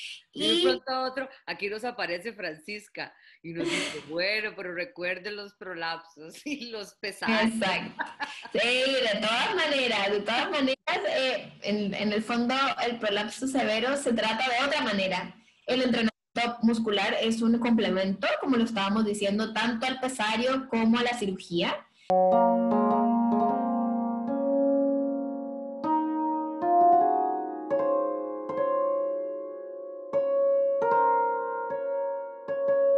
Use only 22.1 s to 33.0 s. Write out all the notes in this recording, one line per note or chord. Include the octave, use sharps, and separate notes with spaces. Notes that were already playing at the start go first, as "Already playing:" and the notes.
Already playing: F#3
A#3
G#3
A#3
G#3
A#3
C4
C#4
D#4
F4
F#4
F#4
G#4
C#5
C5
C5
C#5
C#5
A#4
C5
C#5
C#5
C#5